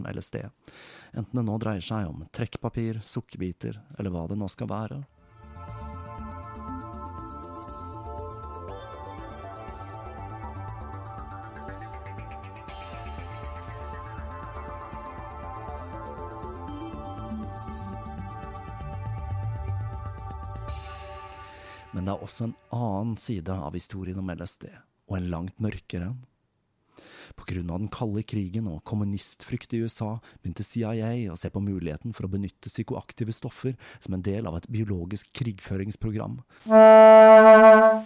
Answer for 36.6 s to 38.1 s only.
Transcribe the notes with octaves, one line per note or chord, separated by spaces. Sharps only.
A3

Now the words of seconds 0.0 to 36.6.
som LSD, enten det nå dreier seg om trekkpapir, sukkerbiter eller hva det nå skal være. Men det er også en annen side av historien om LSD, og en langt mørkere en. På grunn av den kalde krigen og kommunistfrykt i USA begynte CIA å se på muligheten for å benytte psykoaktive stoffer som en del av et biologisk krigføringsprogram,